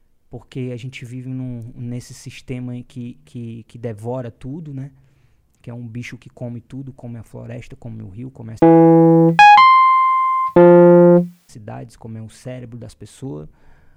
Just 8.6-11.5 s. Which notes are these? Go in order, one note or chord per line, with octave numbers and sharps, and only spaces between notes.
E3
G#5
C6
F3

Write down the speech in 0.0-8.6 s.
porque a gente vive num, nesse sistema que, que, que devora tudo, né? Que é um bicho que come tudo, come a floresta, come o rio, come as